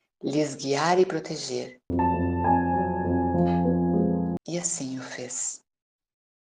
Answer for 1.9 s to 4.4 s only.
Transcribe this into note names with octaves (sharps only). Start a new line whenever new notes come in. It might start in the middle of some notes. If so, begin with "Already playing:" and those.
Already playing: F2 F#3
A5
F2
F2 G#5
F#3
F2
F3
B3
G#3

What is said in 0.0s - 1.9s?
lhes guiar e proteger.